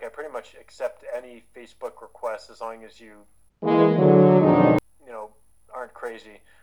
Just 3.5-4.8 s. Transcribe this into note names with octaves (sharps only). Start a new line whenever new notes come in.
E3 G#3 A#3
D3 F#3
F2 B2 D#3 G#3 D4 D#4